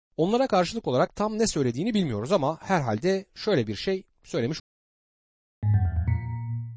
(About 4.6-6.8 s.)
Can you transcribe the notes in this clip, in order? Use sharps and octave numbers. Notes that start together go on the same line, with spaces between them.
G#2
F#2
E2
F2
A#2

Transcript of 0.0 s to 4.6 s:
Onlara karşılık olarak tam ne söylediğini bilmiyoruz ama herhalde şöyle bir şey söylemiş